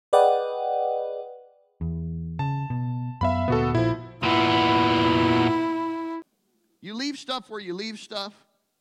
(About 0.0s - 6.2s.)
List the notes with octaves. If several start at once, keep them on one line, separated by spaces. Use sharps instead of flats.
G#4 B4 D5 D#5 F#5 G5
E2
C#3 A5
B2
F#2 B3 E5 F5 B5
D2 A#2 B3 F#4 A4
A#1 A#2 F3 E4
A#2 B3 E4